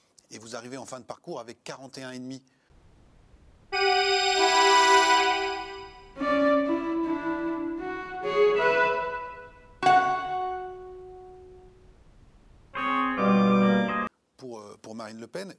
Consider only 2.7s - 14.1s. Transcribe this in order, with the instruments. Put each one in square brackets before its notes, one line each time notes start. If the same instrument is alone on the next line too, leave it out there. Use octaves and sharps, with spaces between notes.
[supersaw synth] G4 F#5 D#7
[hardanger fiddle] E4 B5
[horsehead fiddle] C#4 D5
E4
D4 E4
F#4
G#4 C#5
B4 E5
[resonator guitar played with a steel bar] F#4 F#5
[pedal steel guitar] C4 G#4 C5 [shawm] C#5
[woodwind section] G2 B2 G3 [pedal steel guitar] F4 G4 [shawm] D6
[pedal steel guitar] A#3
C5 D#5 G#5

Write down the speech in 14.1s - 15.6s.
pour, euh, pour Marine Le Pen.